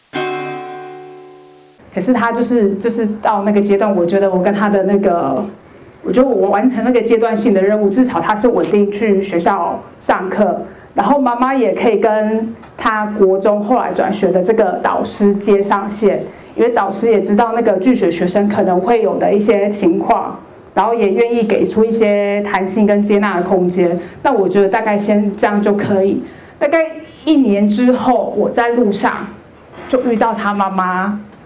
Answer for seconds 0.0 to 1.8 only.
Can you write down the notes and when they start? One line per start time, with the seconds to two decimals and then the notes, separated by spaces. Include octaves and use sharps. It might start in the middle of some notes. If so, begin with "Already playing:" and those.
0.13 D3 C4 F#4 D#5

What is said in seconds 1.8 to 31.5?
可是他就是就是到那个阶段，我觉得我跟他的那个，我觉得我完成那个阶段性的任务，至少他是稳定去学校上课。然后妈妈也可以跟他国中后来转学的这个导师接上线，因为导师也知道那个拒绝学生可能会有的一些情况，然后也愿意给出一些弹性跟接纳的空间。那我觉得大概先这样就可以。大概一年之后，我在路上就遇到他妈妈，